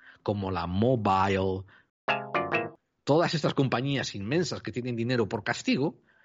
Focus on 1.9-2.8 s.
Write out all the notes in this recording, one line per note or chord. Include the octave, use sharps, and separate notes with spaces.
C3 G#3 E5 F5 G#5 A5
G1 F#2 F4 D5
G#1 A#2 E3 A#3 E5